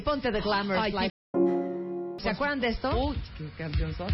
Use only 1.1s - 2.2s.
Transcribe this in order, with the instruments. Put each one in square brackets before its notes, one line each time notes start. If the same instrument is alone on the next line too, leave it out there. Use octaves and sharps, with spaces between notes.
[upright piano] F#3 C#4 F4